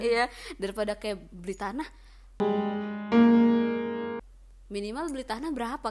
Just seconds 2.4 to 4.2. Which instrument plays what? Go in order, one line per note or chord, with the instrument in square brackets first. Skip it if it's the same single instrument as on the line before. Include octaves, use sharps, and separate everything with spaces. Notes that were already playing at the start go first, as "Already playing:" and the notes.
Already playing: [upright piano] G3 G#3
A#3